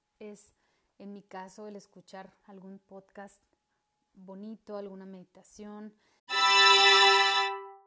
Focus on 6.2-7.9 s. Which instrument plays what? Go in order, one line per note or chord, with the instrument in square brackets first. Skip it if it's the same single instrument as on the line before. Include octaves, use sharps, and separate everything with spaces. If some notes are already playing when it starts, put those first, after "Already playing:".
[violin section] G4 B5 E6 A6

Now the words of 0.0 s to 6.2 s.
es, en mi caso, el escuchar algún podcast bonito, alguna meditación,